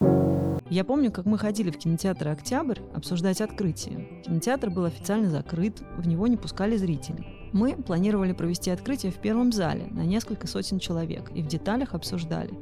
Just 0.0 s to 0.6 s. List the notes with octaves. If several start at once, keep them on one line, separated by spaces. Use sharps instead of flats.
F#1 F#2 E3 C#4 F#4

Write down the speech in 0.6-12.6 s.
Я помню, как мы ходили в кинотеатр «Октябрь» обсуждать открытие. Кинотеатр был официально закрыт, в него не пускали зрителей. Мы планировали провести открытие в первом зале на несколько сотен человек и в деталях обсуждали,